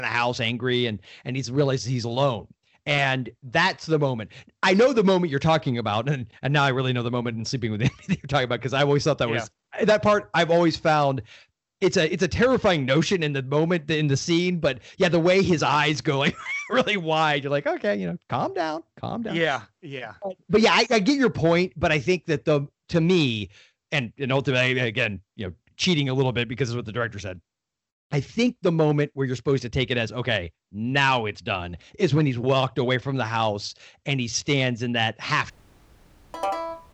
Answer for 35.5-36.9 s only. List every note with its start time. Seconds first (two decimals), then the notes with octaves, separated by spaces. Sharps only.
36.34 E4
36.43 G3
36.52 E4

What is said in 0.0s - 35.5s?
in the house angry and and he's realized he's alone. And that's the moment. I know the moment you're talking about, and and now I really know the moment in Sleeping with Amy that you're talking about because I always thought that was that part. I've always found it's a it's a terrifying notion in the moment in the scene, but yeah, the way his eyes go like really wide, you're like, okay, you know, calm down, calm down Yeah, yeah. but yeah, I, I get your point, but I think that the to me, and and ultimately again, you know, cheating a little bit because of what the director said. I think the moment where you're supposed to take it as okay, now it's done, is when he's walked away from the house and he stands in that half